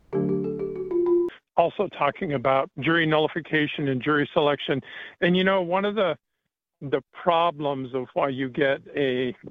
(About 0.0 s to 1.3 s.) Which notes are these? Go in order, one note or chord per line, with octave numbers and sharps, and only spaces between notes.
D3 F#3 A3 D4 G4
G4
A4
G4
F#4
F4
F4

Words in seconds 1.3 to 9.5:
also talking about jury nullification and jury selection. And you know, one of the the problems of why you get a